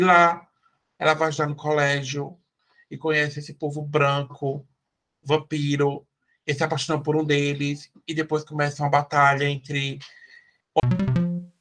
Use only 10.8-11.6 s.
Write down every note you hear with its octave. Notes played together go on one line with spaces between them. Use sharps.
B2
F#3
G3
C3
F3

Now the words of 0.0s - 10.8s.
lá ela vai estar no colégio e conhece esse povo branco, vampiro, e se por um deles, e depois começa uma batalha entre o